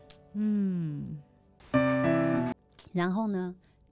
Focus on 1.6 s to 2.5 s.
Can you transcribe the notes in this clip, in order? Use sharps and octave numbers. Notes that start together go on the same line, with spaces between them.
C3 D5
E3 E5
B2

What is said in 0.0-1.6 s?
嗯，